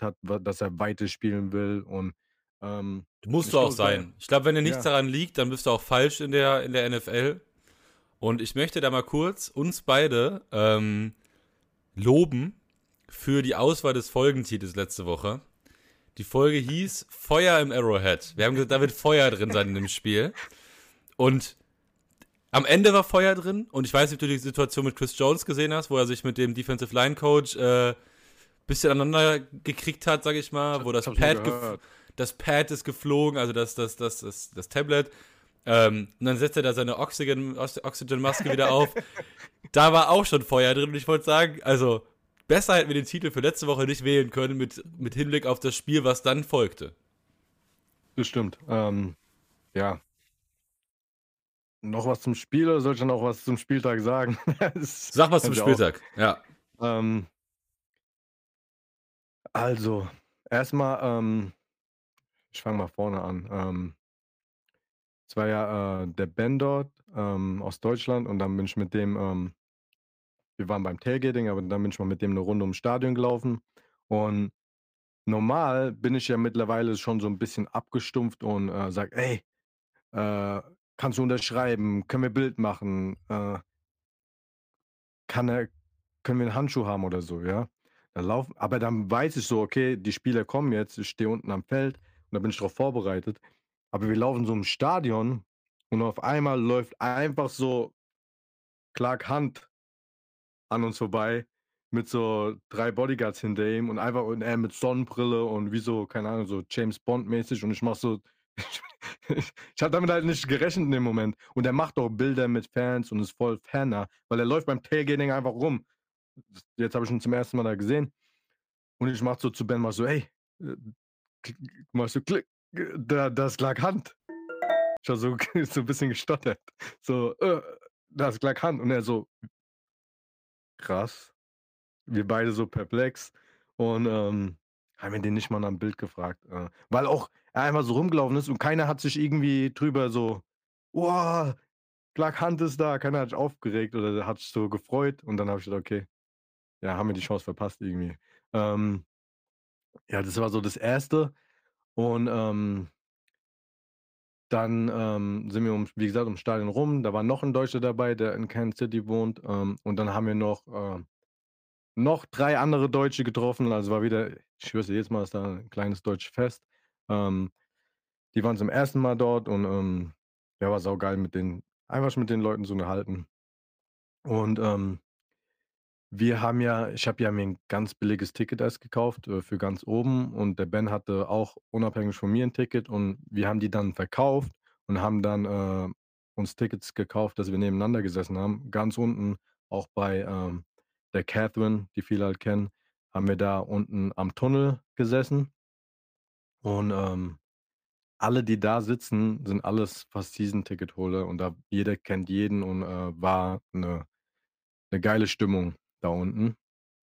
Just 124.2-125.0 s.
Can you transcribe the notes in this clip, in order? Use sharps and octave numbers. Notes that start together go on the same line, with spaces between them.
E4
B4
F5
D4 E5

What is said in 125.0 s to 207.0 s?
Ich habe so, so ein bisschen gestottert. So, äh, das lag Hand. Und er so, krass. Wir beide so perplex. Und ähm, haben wir den nicht mal nach dem Bild gefragt. Äh, weil auch er einfach so rumgelaufen ist und keiner hat sich irgendwie drüber so, wow, Clark Hunt ist da, keiner hat sich aufgeregt oder hat sich so gefreut. Und dann habe ich gedacht, okay, ja, haben wir die Chance verpasst irgendwie. Ähm, ja, das war so das Erste. Und ähm, dann ähm, sind wir, um, wie gesagt, ums Stadion rum. Da war noch ein Deutscher dabei, der in Kansas City wohnt. Ähm, und dann haben wir noch, äh, noch drei andere Deutsche getroffen. Also war wieder, ich schwöre jetzt mal, ist da ein kleines deutsches Fest. Ähm, die waren zum ersten Mal dort und ähm, ja, war saugeil mit den, einfach mit den Leuten so gehalten. Und ähm, wir haben ja, ich habe ja mir ein ganz billiges Ticket erst gekauft äh, für ganz oben und der Ben hatte auch unabhängig von mir ein Ticket und wir haben die dann verkauft und haben dann äh, uns Tickets gekauft, dass wir nebeneinander gesessen haben. Ganz unten, auch bei ähm, der Catherine, die viele halt kennen, haben wir da unten am Tunnel gesessen. Und ähm, alle, die da sitzen, sind alles fast Season-Ticket-Holder und da jeder kennt jeden und äh, war eine, eine geile Stimmung da unten.